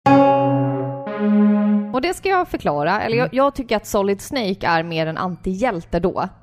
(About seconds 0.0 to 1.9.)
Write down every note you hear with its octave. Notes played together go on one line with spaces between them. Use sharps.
C3 C#4
G#3